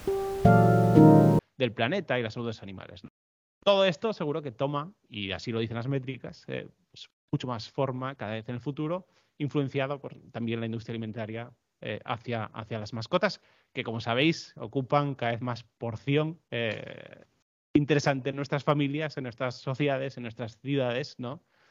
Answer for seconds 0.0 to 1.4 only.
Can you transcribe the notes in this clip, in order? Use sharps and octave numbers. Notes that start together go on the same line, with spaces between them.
G4
A#2 E3 F#3 A4 D5 F5
D#3 G#3 C#4 D#4 F4 A#4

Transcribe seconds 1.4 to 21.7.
del planeta y la salud de los animales. Todo esto seguro que toma, y así lo dicen las métricas, eh, pues, mucho más forma cada vez en el futuro, influenciado por también la industria alimentaria eh, hacia, hacia las mascotas, que como sabéis ocupan cada vez más porción eh, interesante en nuestras familias, en nuestras sociedades, en nuestras ciudades, ¿no?